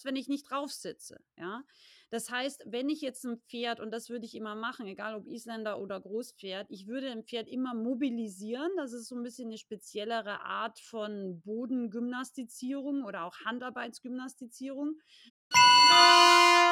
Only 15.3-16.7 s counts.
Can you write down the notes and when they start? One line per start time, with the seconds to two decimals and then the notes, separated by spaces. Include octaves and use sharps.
15.54 B5 F#6 C7 E7
15.92 F4 D#6